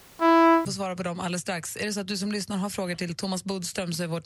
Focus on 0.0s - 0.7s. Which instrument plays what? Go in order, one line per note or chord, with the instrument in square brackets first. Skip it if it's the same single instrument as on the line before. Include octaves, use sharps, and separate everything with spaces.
[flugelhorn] E4